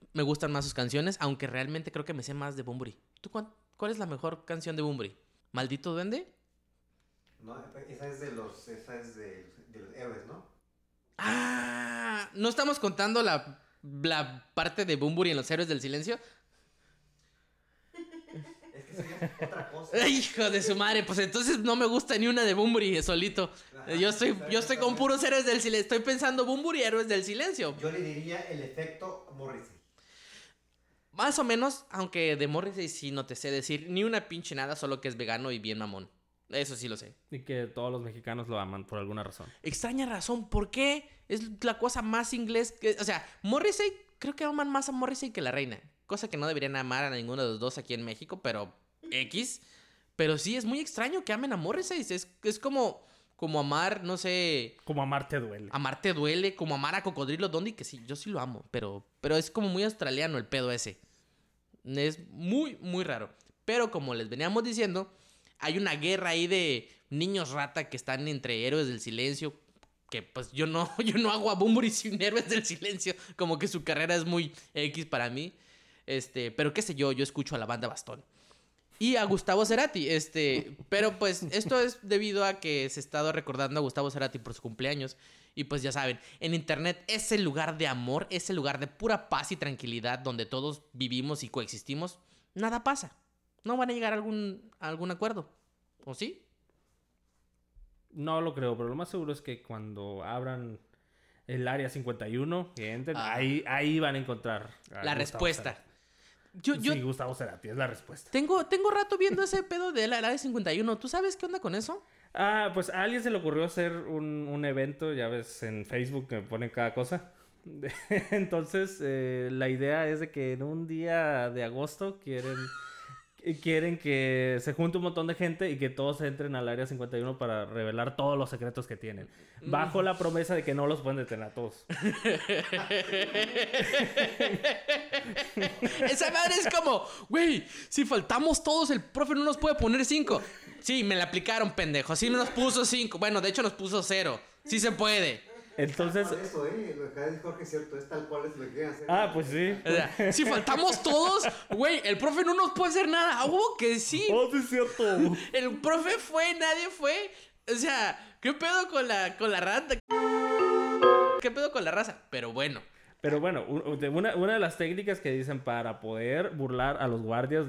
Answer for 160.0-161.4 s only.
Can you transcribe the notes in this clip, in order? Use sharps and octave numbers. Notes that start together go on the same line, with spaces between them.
C4 A4 A#5
F#4
B3 F#4 B4 C5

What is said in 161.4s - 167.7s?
¿Qué pedo con la raza? Pero bueno. Pero bueno, una, una de las técnicas que dicen para poder burlar a los guardias